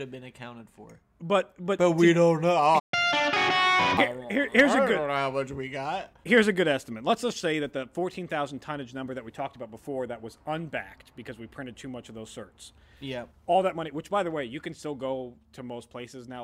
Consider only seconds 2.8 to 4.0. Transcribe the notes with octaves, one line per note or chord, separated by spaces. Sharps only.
F5
D4
F#4 G#4
F#4
F#2 B4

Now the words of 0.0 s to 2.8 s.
have been accounted for. But but But we don't know.